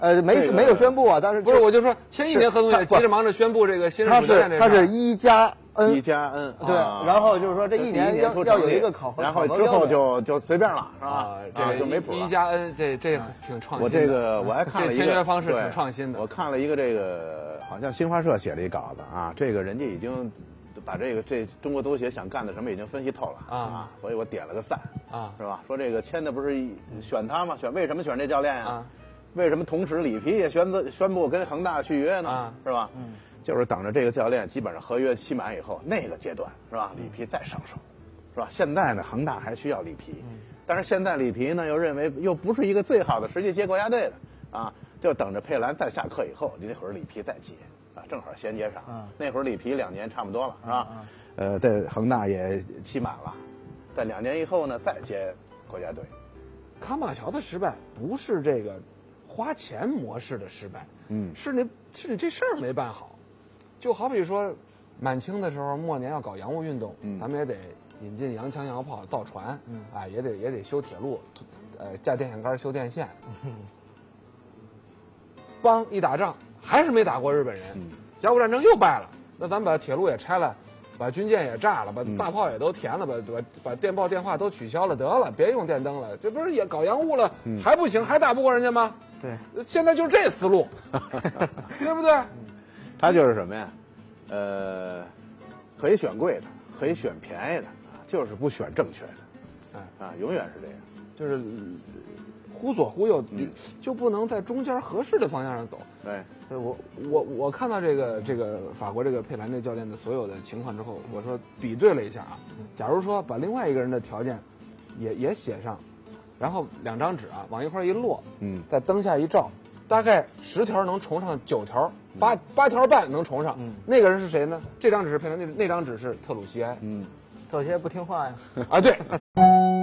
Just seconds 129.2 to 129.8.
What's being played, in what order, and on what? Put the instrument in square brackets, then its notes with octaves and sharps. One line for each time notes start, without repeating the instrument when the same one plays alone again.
[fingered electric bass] F#3 [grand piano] F#5